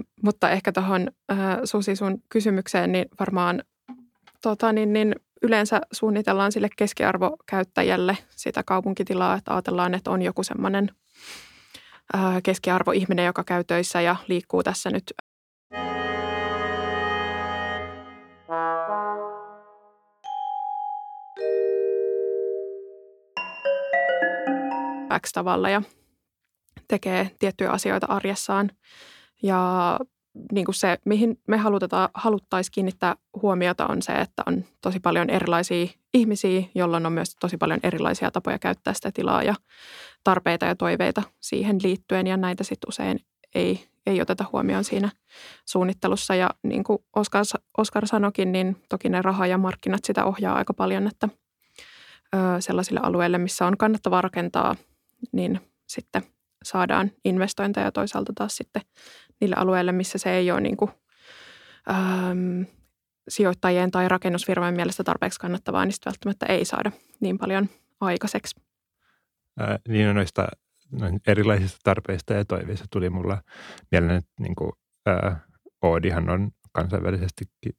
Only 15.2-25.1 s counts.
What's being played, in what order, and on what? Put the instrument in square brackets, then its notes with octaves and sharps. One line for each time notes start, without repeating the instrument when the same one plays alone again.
[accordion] F2 G#3 B3 G#4 D#5
[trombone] E3
G#3
[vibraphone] G5 G#5
G4 A#4 D#5
[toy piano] B5
C#5
F5
C5
D#4
C#4
A#5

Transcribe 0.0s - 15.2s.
mutta ehkä tuohon Susi sun kysymykseen, niin varmaan tota, niin, niin yleensä suunnitellaan sille keskiarvokäyttäjälle sitä kaupunkitilaa, että ajatellaan, että on joku semmoinen keskiarvoihminen, joka käy töissä ja liikkuu tässä nyt